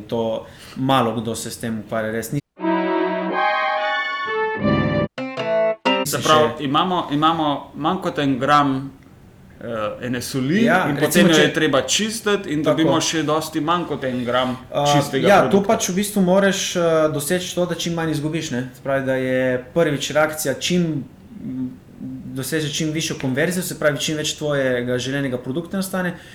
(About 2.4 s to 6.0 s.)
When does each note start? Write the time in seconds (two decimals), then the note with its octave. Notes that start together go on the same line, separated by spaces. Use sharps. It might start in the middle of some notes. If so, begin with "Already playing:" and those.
2.61 F#3 D#4 E4
3.33 D#5 G5 G#5 C6 C#6 G6
3.79 C#6 F#6 A6
4.28 A4
4.59 D2 G#2 C3 E3 D5
5.18 C4
5.37 E3 A3
5.85 G3 C4 A#5